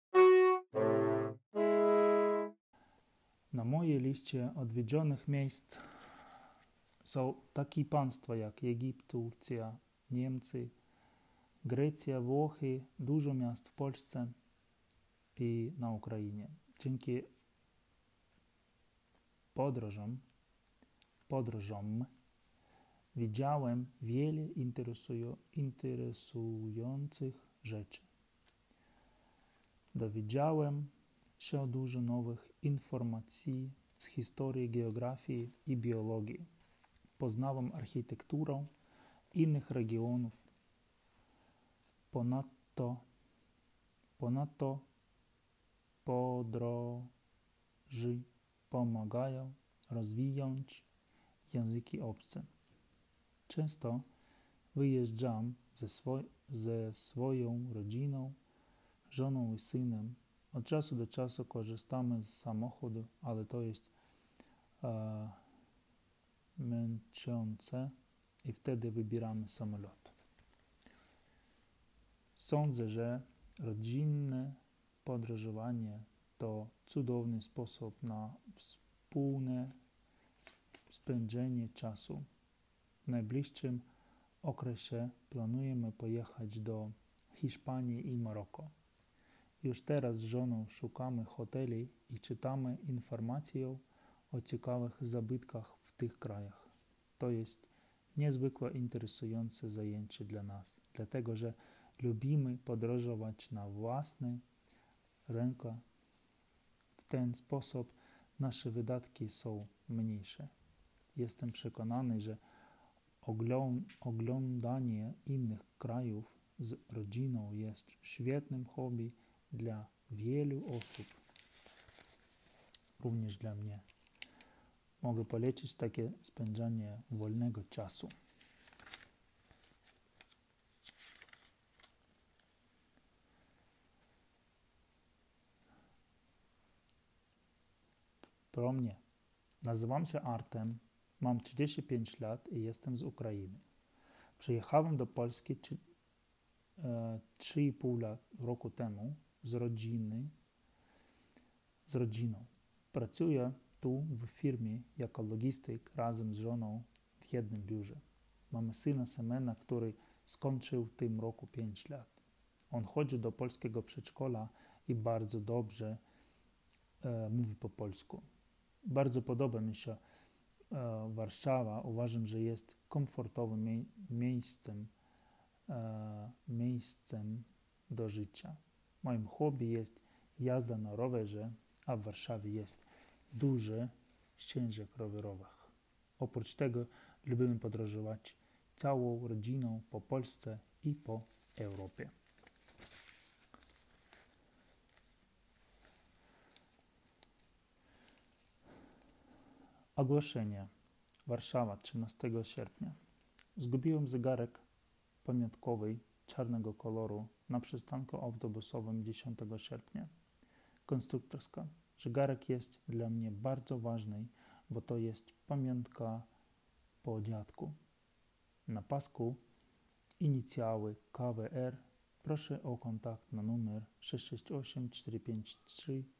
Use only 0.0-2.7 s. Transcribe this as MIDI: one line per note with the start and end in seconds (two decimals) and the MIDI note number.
0.15 0.54 66
0.75 1.27 45
0.75 1.27 48
1.56 2.45 56
1.56 2.45 64